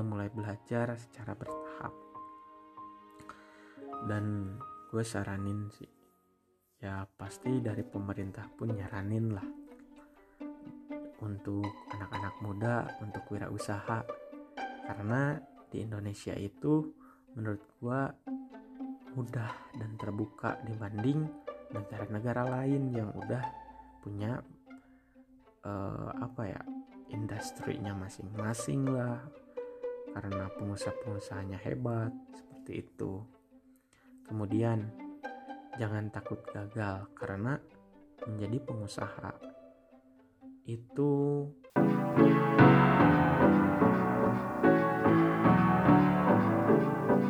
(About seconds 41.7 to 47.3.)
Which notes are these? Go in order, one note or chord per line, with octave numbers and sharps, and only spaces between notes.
C#3 E3 G3 B3
C#3 E3 A3 C#4
C#2 C#3 F#3 B3 E4
F#1 E2 D3
G2 E3 G3 B3
B1 B2 F#3 A3 C#4
B1 B2 G3
E3 A3 C#4 F#4 C#5
A1 A2 E3
E2 B2 F#3
D2 D3 F#3
A1 A2 G3 B3
C#3 E3 A3 D4 G4
C#3 G3 B3